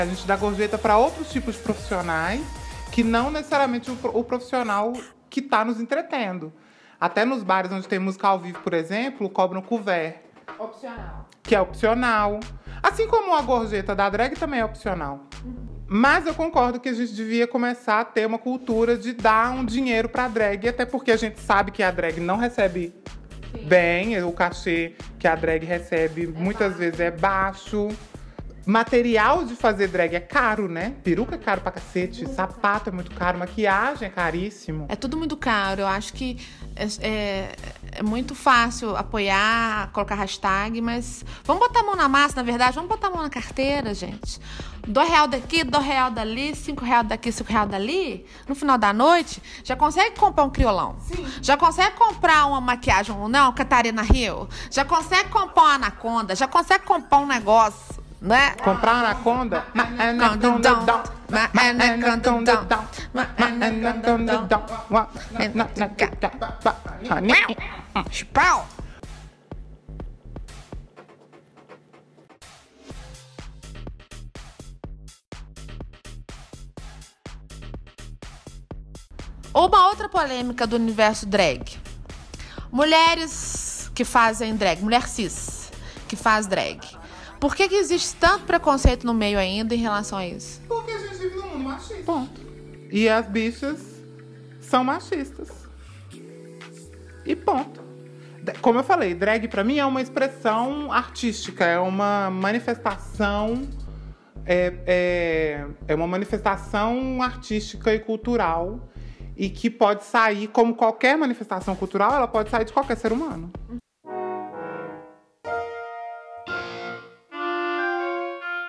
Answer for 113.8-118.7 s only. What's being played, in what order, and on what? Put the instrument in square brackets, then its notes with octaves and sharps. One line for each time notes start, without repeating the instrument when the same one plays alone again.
[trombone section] B2 G#3 D#4 F#4
B1 G#2 D#3 E3
[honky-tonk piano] A#4 D#5 F5
[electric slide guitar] F4 A#4 C5 [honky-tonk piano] F6
[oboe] D4 [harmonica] F4
[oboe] G5
C#5
F4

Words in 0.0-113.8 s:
A gente dá gorjeta para outros tipos de profissionais que não necessariamente o, o profissional que está nos entretendo. Até nos bares onde tem música ao vivo, por exemplo, cobram couvert, Opcional. que é opcional. Assim como a gorjeta da drag também é opcional. Mas eu concordo que a gente devia começar a ter uma cultura de dar um dinheiro pra drag, até porque a gente sabe que a drag não recebe bem, o cachê que a drag recebe muitas vezes é baixo. Material de fazer drag é caro, né? Peruca é caro pra cacete, sapato é muito caro, maquiagem é caríssimo. É tudo muito caro. Eu acho que é, é- é muito fácil apoiar, colocar hashtag, mas vamos botar a mão na massa, na verdade, vamos botar a mão na carteira, gente. Dois real daqui, dois real dali, cinco real daqui, cinco real dali. No final da noite, já consegue comprar um criolão. Já consegue comprar uma maquiagem, não, Catarina Rio. Já consegue comprar uma anaconda, já consegue comprar um negócio, né? Comprar anaconda? Spell. Uma outra polêmica do universo drag. Mulheres que fazem drag, mulher cis que faz drag. Por que, que existe tanto preconceito no meio ainda em relação a isso? Porque a gente vive num mundo machista. Ponto. E as bichas são machistas. E ponto. Como eu falei, drag pra mim é uma expressão artística, é uma manifestação. É, é, é uma manifestação artística e cultural. E que pode sair, como qualquer manifestação cultural, ela pode sair de qualquer ser humano.